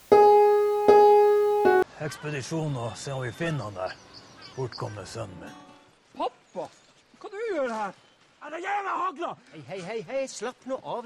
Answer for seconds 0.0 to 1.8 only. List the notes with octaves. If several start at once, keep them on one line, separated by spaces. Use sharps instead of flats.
G#4
G#4
F#4